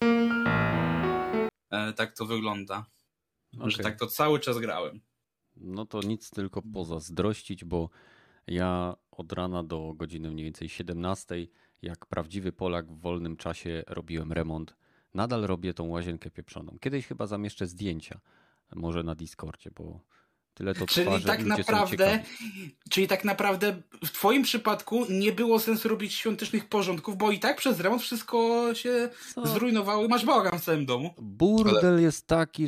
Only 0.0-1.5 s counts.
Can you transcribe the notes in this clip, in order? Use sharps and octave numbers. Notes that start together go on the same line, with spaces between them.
A#3
F6
A1
E2
F#4
A3